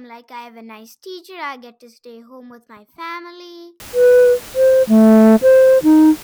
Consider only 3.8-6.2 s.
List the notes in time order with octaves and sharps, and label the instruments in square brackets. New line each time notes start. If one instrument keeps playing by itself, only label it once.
[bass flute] B4
C5
A3
C5
D#4